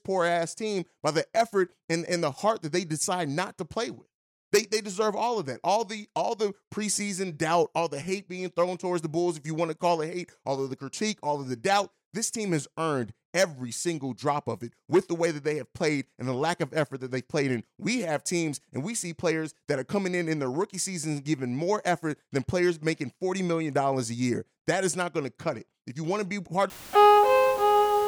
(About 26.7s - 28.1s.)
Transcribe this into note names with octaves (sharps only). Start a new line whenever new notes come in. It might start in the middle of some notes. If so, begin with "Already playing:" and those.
G#4
C5
G#4